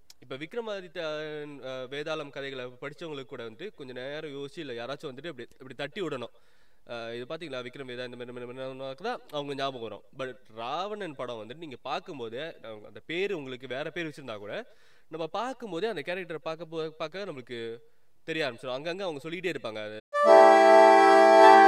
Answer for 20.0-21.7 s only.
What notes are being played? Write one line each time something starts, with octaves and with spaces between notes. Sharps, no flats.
D5
A3 E4 G4 E5
A5
G5